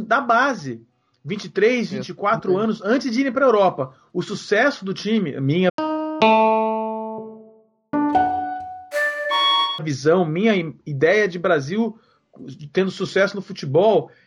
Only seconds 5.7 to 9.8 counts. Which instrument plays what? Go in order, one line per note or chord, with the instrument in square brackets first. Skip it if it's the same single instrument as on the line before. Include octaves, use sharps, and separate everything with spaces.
[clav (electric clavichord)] D#4
A3
[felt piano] D4
F#5
[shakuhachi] D5
[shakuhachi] A#5 [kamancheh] C#6